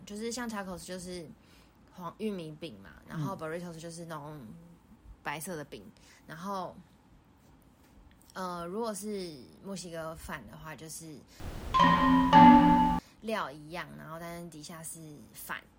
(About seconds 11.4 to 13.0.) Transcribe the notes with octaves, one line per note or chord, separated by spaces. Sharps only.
C6
F3 C4 B5
F3 B3 D4 A5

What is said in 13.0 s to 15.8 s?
料一样，然后但是底下是饭。